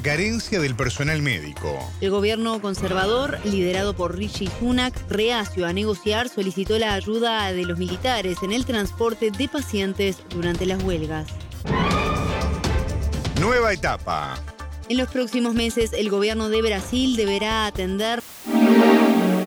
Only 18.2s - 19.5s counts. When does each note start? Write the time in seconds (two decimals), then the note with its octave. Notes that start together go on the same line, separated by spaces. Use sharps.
18.42 A3 A#3 C#4 D#4 G4
19.13 F#3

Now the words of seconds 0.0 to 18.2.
carencia del personal médico. El gobierno conservador, liderado por Rishi Sunak, reacio a negociar, solicitó la ayuda de los militares en el transporte de pacientes durante las huelgas. Nueva etapa. En los próximos meses, el gobierno de Brasil deberá atender